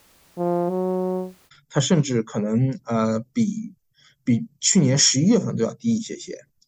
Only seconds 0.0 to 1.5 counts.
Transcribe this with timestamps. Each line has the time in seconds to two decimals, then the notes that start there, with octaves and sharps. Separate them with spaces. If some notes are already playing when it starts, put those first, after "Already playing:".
0.37 F3
0.69 F#3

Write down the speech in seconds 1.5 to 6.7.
它甚至可能呃比比去年十一月份都要低一些些。